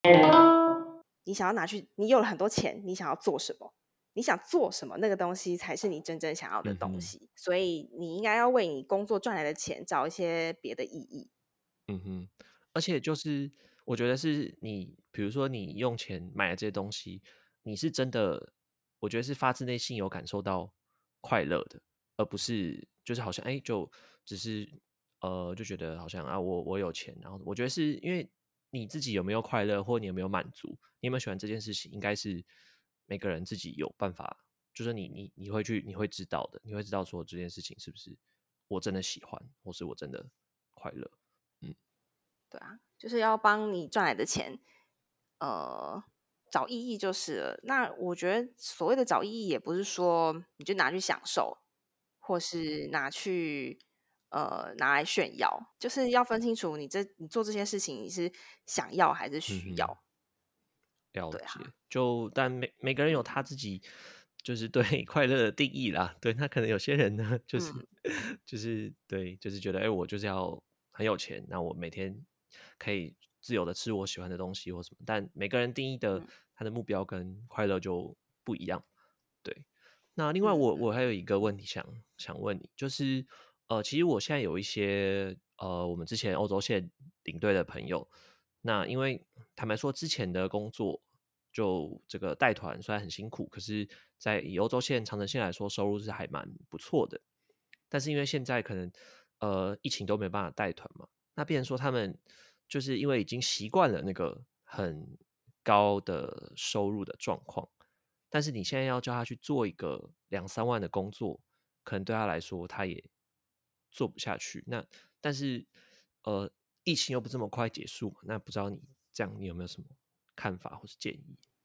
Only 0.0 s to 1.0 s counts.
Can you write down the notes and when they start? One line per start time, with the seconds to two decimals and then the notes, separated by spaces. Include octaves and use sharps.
0.05 F3
0.14 D#3
0.23 D#4
0.33 E4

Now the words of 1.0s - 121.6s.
你想要拿去，你有了很多钱，你想要做什么？你想做什么？那个东西才是你真正想要的东西。所以你应该要为你工作赚来的钱找一些别的意义。嗯哼，而且就是我觉得是你，比如说你用钱买了这些东西，你是真的，我觉得是发自内心有感受到。快乐的，而不是就是好像哎，就只是呃，就觉得好像啊，我我有钱，然后我觉得是因为你自己有没有快乐，或你有没有满足，你有没有喜欢这件事情，应该是每个人自己有办法，就是你你你会去你会知道的，你会知道说这件事情是不是我真的喜欢，或是我真的快乐，嗯，对啊，就是要帮你赚来的钱，呃。找意义就是了。那我觉得所谓的找意义，也不是说你就拿去享受，或是拿去呃拿来炫耀，就是要分清楚你这你做这些事情，你是想要还是需要。了解，就但每每个人有他自己就是对 快乐的定义啦。对，那可能有些人呢，就是就是对，就是觉得哎，我就是要很有钱，那我每天可以。自由的吃我喜欢的东西或什么，但每个人定义的他的目标跟快乐就不一样。对，那另外我我还有一个问题想想问你，就是呃，其实我现在有一些呃，我们之前欧洲线领队的朋友，那因为坦白说之前的工作就这个带团虽然很辛苦，可是在以欧洲线、长城线来说，收入是还蛮不错的。但是因为现在可能呃疫情都没办法带团嘛，那变成说他们。就是因为已经习惯了那个很高的收入的状况，但是你现在要叫他去做一个两三万的工作，可能对他来说他也做不下去。那但是呃，疫情又不这么快结束嘛，那不知道你这样你有没有什么看法或是建议？